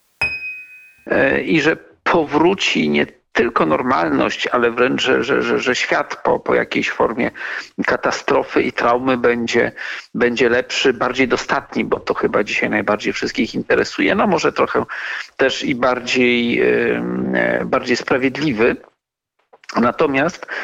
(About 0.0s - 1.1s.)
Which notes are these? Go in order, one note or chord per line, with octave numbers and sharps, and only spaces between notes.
D#7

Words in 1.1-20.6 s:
i że powróci nie tylko normalność, ale wręcz, że, że, że świat po, po jakiejś formie katastrofy i traumy będzie, będzie lepszy, bardziej dostatni, bo to chyba dzisiaj najbardziej wszystkich interesuje. No może trochę też i bardziej, bardziej sprawiedliwy. Natomiast